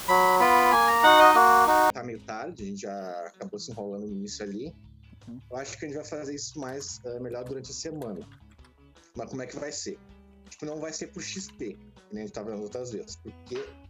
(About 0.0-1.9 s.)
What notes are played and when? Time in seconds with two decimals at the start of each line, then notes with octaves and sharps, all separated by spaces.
0.08 F#3 B5
0.40 B3 F4 B5
0.72 A#3 G#5
0.88 A#5
1.03 D#4 F#4 F#5
1.19 D#5
1.35 A#3 F#4
1.67 D#4 F#4